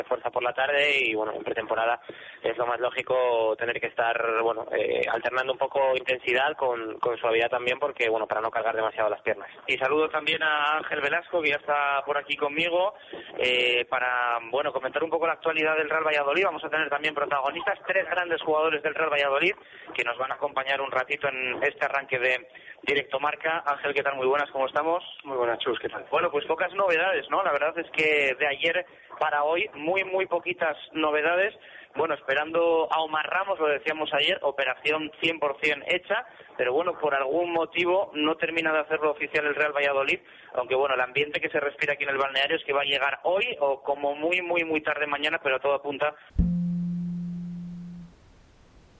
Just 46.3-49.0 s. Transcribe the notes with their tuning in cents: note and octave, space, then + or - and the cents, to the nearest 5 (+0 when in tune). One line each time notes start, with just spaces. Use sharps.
F3 -5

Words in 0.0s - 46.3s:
fuerza por la tarde y bueno, en pretemporada es lo más lógico tener que estar, bueno, eh, alternando un poco intensidad con, con suavidad también porque, bueno, para no cargar demasiado las piernas. Y también a Ángel Velasco, que ya está por aquí conmigo, eh, para, bueno, comentar un poco la actualidad del Real Valladolid. Vamos a tener también protagonistas, tres grandes jugadores del Real Valladolid, que nos van a acompañar un ratito en este arranque de Directo Marca. Ángel, ¿qué tal? Muy buenas, ¿cómo estamos? Muy buenas, Chus, ¿qué tal? Bueno, pues pocas novedades, ¿no? La verdad es que de ayer para hoy, muy, muy poquitas novedades. Bueno, esperando a Omar Ramos, lo decíamos ayer, operación 100% hecha, pero bueno, por algún motivo no termina de hacerlo oficial el Real Valladolid, aunque bueno, el ambiente que se respira aquí en el balneario es que va a llegar hoy o como muy, muy, muy tarde mañana, pero todo apunta